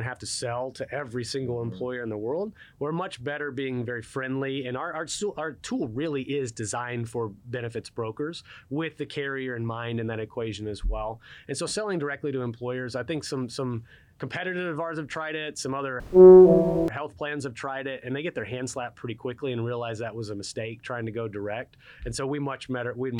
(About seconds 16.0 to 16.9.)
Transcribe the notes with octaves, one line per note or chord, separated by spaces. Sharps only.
F#3
E3